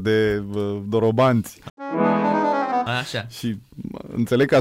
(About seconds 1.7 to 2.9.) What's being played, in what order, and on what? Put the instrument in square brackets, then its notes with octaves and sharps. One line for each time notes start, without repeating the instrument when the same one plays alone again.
[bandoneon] C#4
[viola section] E3 G#3 B3
[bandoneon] D4
A3
D4
D#4
D4
C#4
C4
B3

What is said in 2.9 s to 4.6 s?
Așa. Și mă, înțeleg că a